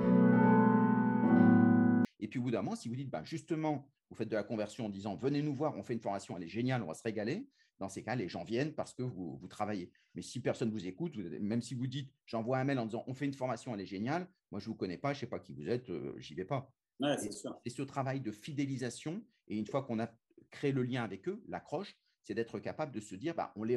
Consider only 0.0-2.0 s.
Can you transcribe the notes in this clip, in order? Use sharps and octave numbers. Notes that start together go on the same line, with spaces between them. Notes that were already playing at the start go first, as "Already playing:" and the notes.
Already playing: B2 F#3 A3 B3 B4
G#4
A4
G#3 G#4
A2 F#3 B3